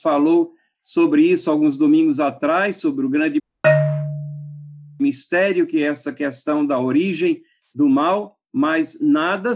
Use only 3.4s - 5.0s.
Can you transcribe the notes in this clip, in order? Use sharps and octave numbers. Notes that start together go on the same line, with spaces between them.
D3 D#5 A#6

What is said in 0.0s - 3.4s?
falou sobre isso alguns domingos atrás, sobre o grande